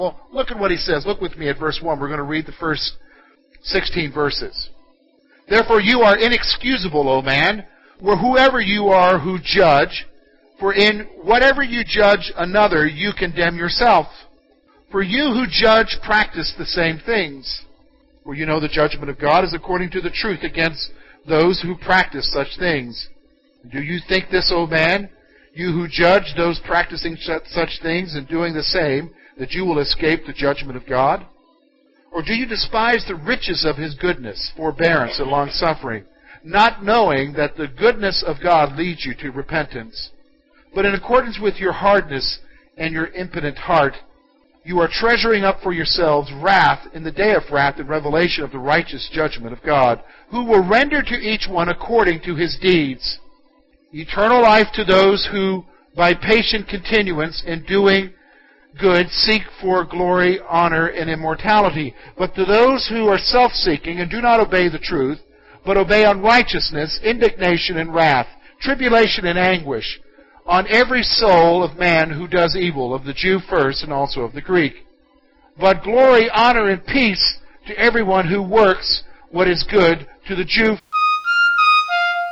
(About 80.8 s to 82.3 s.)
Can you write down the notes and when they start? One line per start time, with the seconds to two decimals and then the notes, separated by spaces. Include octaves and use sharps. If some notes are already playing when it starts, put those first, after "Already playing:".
80.94 D#6
81.26 F6
81.58 D#6
81.90 F5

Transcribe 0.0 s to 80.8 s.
Well, look at what he says. Look with me at verse 1. We're going to read the first 16 verses. Therefore you are inexcusable, O man, or whoever you are who judge, for in whatever you judge another, you condemn yourself. For you who judge practice the same things. For you know the judgment of God is according to the truth against those who practice such things. Do you think this, O man, you who judge those practicing such things and doing the same, that you will escape the judgment of God? Or do you despise the riches of his goodness, forbearance, and long-suffering, not knowing that the goodness of God leads you to repentance? But in accordance with your hardness and your impotent heart, you are treasuring up for yourselves wrath in the day of wrath and revelation of the righteous judgment of God, who will render to each one according to his deeds. Eternal life to those who, by patient continuance in doing good seek for glory, honor, and immortality. But to those who are self-seeking and do not obey the truth, but obey unrighteousness, indignation and wrath, tribulation and anguish, on every soul of man who does evil, of the Jew first and also of the Greek. But glory, honor, and peace to everyone who works what is good, to the Jew